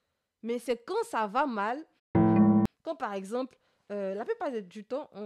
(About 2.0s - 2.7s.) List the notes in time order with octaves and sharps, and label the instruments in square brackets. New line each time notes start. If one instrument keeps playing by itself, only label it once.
[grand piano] A2 [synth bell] F3
[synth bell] G#3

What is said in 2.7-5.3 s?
quand par exemple, euh, la plupart du temps,